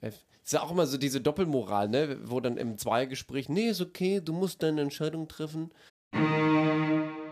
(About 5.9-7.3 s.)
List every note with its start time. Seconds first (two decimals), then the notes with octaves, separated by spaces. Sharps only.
6.14 D#3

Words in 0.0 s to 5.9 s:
äh, Ist ja auch immer so diese Doppelmoral, ne? Wo dann im Zweiergespräch, nee, ist okay, du musst deine Entscheidung treffen.